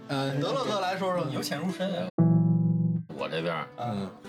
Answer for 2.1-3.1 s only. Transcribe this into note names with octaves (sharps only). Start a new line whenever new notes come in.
A#2 E3 F#3